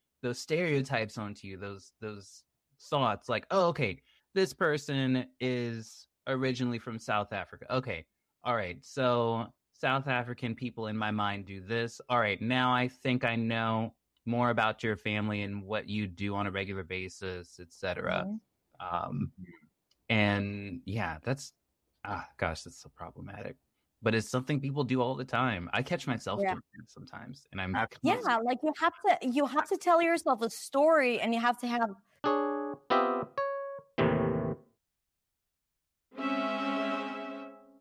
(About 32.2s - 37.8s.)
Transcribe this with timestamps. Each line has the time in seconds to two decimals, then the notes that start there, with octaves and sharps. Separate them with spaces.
32.24 D4 G#4 C#5
32.90 B3 C4 F4 G4 D#5 E5
33.38 C#5
33.98 D#2 A2 C3 D#3 E3
36.17 G#3 C4 C#4 E5